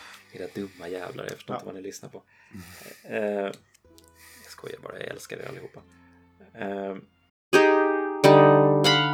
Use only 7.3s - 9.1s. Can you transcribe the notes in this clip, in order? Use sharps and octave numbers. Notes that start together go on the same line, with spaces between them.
D#4 G4 G#4
D3 G3 D#4
F5 F#5 B5 C6